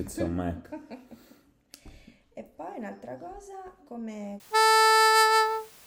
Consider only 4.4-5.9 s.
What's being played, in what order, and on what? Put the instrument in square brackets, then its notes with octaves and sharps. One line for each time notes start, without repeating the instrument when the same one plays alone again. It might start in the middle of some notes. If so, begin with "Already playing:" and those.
[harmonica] A4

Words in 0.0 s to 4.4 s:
insomma, ecco. E poi un'altra cosa, come,